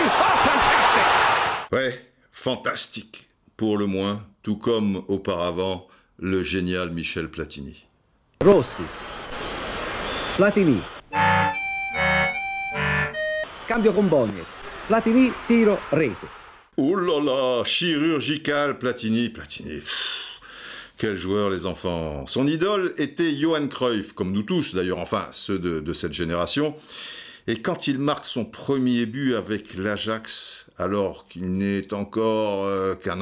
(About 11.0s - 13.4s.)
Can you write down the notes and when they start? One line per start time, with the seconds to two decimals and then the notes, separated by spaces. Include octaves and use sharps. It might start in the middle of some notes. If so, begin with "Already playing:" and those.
11.12 G2 D#3 F#3 A5
11.53 G5
11.93 D#2 D#3 F#3 F#5
12.33 G5
12.74 D#2 D3 G3
13.13 D#5